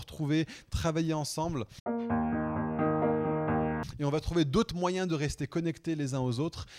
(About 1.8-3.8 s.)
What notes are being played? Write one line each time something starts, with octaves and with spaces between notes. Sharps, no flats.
A#3
D#2
D#3
D#2
D#3
A#3
D#3
D#2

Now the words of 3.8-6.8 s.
et on va trouver d'autres moyens de rester connectés les uns aux autres.